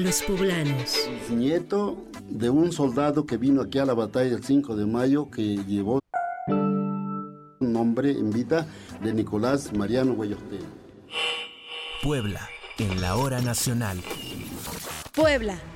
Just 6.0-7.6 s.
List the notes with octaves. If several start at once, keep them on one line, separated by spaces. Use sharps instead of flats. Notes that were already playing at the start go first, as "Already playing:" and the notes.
F5 F#5
D3 G3 D4 A4 E6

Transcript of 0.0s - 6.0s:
los poblanos. Nieto de un soldado que vino aquí a la batalla el 5 de mayo que llevó